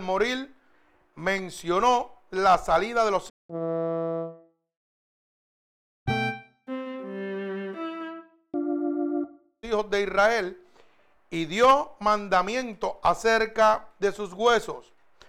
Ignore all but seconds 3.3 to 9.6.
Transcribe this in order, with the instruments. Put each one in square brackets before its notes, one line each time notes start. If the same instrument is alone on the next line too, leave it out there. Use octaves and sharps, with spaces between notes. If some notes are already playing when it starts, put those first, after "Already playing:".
[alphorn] E3
[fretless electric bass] B2 A3 [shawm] G5
[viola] C4
G3
E4
[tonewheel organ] D4 F4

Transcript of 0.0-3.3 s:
morir mencionó la salida de los